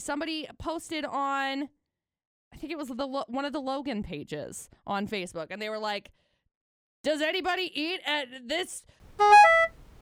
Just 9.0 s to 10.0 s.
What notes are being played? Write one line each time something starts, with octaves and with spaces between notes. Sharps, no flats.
G#4
G#5
E5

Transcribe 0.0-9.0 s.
Somebody posted on I think it was the one of the Logan pages on Facebook and they were like, "Does anybody eat at this